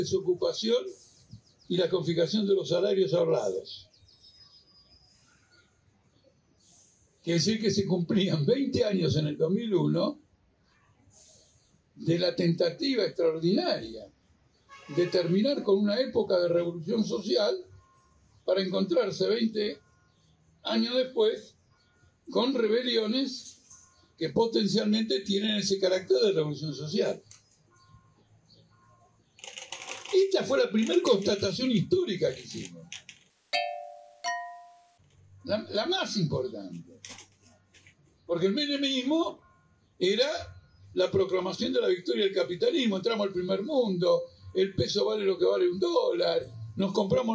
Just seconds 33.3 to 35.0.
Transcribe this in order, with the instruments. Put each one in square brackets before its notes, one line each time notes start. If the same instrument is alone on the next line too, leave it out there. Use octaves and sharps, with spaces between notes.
[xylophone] D5 F5 F#5 D#7 E7 G7
F5 B5 A#6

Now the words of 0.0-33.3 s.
desocupación y la confiscación de los salarios ahorrados. Quiere decir que se cumplían 20 años en el 2001 de la tentativa extraordinaria de terminar con una época de revolución social para encontrarse 20 años después con rebeliones que potencialmente tienen ese carácter de revolución social. Esta fue la primera constatación histórica que hicimos,